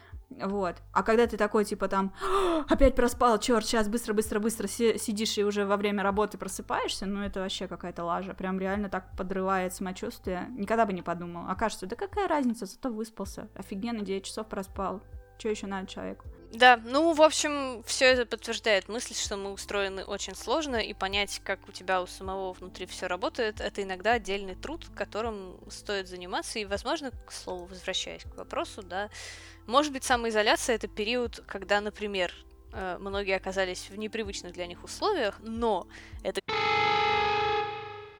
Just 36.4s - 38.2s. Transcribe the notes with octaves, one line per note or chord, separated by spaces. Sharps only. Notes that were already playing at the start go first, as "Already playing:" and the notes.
G#4 A4